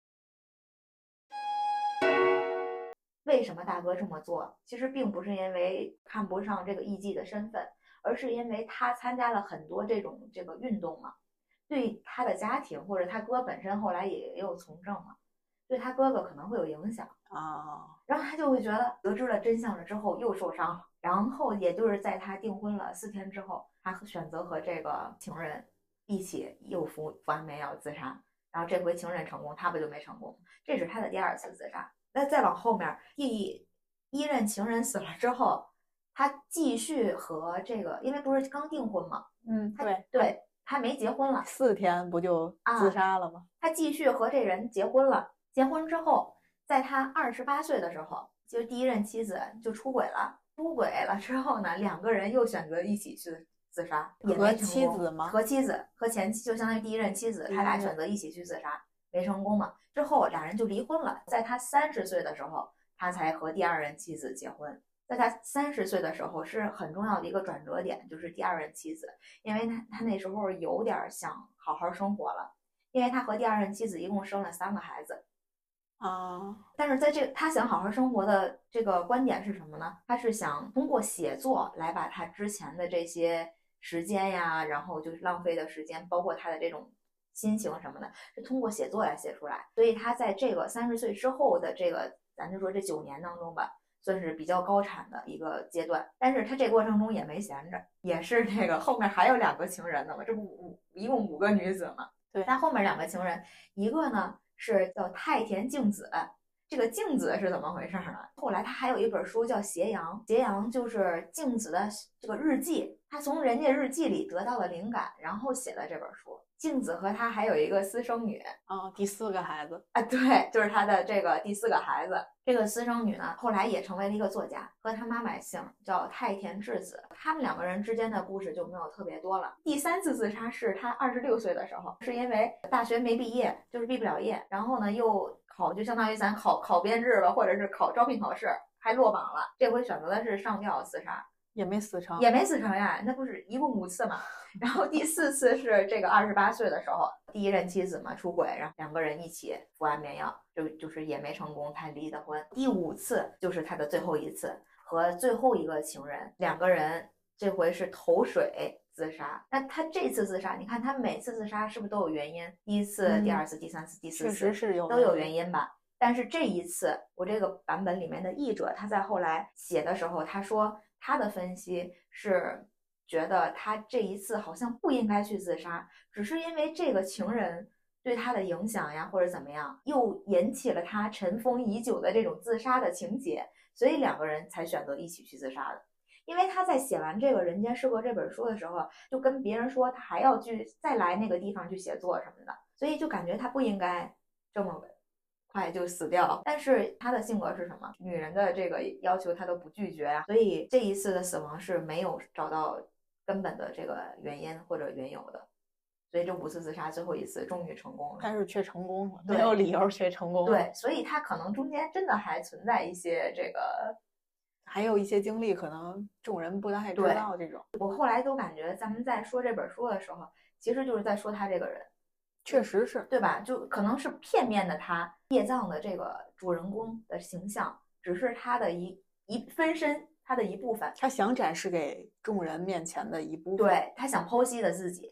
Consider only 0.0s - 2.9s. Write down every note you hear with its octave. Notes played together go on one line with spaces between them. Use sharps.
G#5
F#4 A#4 E5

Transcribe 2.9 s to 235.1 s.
为什么大哥这么做？其实并不是因为看不上这个艺妓的身份，而是因为他参加了很多这种这个运动嘛，对他的家庭或者他哥本身后来也也有从政嘛，对他哥哥可能会有影响啊。然后他就会觉得得知了真相了之后又受伤了。然后也就是在他订婚了四天之后，他选择和这个情人一起又服服完眠药自杀。然后这回情人成功，他不就没成功？这是他的第二次自杀。那再往后面，第一任情人死了之后，他继续和这个，因为不是刚订婚嘛，嗯，对对，他没结婚了，四天不就自杀了吗？他继续和这人结婚了，结婚之后，在他二十八岁的时候，就第一任妻子就出轨了，出轨了之后呢，两个人又选择一起去自杀，和妻子吗？和妻子和前妻，就相当于第一任妻子，他俩选择一起去自杀。没成功嘛？之后俩人就离婚了。在他三十岁的时候，他才和第二任妻子结婚。在他三十岁的时候是很重要的一个转折点，就是第二任妻子，因为他他那时候有点想好好生活了，因为他和第二任妻子一共生了三个孩子啊。但是在这他想好好生活的这个观点是什么呢？他是想通过写作来把他之前的这些时间呀，然后就是浪费的时间，包括他的这种。心情什么的，是通过写作来写出来，所以他在这个三十岁之后的这个，咱就说这九年当中吧，算是比较高产的一个阶段。但是他这过程中也没闲着，也是这个后面还有两个情人呢嘛，这不五一共五个女子嘛。对，他后面两个情人，一个呢是叫太田静子，这个静子是怎么回事呢？后来他还有一本书叫《斜阳》，斜阳就是静子的这个日记，他从人家日记里得到了灵感，然后写了这本书。静子和他还有一个私生女啊，第四个孩子啊，对，就是他的这个第四个孩子。这个私生女呢，后来也成为了一个作家，和他妈妈姓，叫太田智子。他们两个人之间的故事就没有特别多了。第三次自杀是他二十六岁的时候，是因为大学没毕业，就是毕不了业，然后呢又考，就相当于咱考考编制吧，或者是考招聘考试，还落榜了。这回选择的是上吊自杀。也没死成，也没死成呀，那不是一共五次嘛？然后第四次是这个二十八岁的时候，第一任妻子嘛出轨，然后两个人一起服安眠药，就就是也没成功，他离的婚。第五次就是他的最后一次，和最后一个情人两个人，这回是投水自杀。那他这次自杀，你看他每次自杀是不是都有原因？第一次、第二次、第三次、第四次，确实是有都有原因吧？但是这一次，我这个版本里面的译者他在后来写的时候，他说。他的分析是觉得他这一次好像不应该去自杀，只是因为这个情人对他的影响呀，或者怎么样，又引起了他尘封已久的这种自杀的情节，所以两个人才选择一起去自杀的。因为他在写完这个《人间失格》这本书的时候，就跟别人说他还要去再来那个地方去写作什么的，所以就感觉他不应该这么。快就死掉，但是他的性格是什么？女人的这个要求他都不拒绝啊，所以这一次的死亡是没有找到根本的这个原因或者缘由的，所以这五次自杀最后一次终于成功了，但是却成功了，没有理由却成功了。对，所以他可能中间真的还存在一些这个，还有一些经历，可能众人不太知道这种。我后来都感觉咱们在说这本书的时候，其实就是在说他这个人。确实是对吧？就可能是片面的，他叶藏的这个主人公的形象，只是他的一一分身，他的一部分，他想展示给众人面前的一部分，对他想剖析的自己。